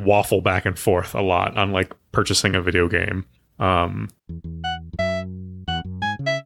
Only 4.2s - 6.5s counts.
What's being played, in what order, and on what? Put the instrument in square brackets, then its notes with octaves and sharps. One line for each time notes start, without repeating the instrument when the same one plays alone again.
[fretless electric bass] E2
E2
[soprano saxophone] F#5
[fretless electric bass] E2
[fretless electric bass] F#2 [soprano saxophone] E5
[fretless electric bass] E2 [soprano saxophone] F#5
[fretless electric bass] F#2
[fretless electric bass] G#2 [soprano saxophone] G#5
[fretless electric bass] C#3
[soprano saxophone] E5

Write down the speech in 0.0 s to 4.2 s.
waffle back and forth a lot on like purchasing a video game. Um,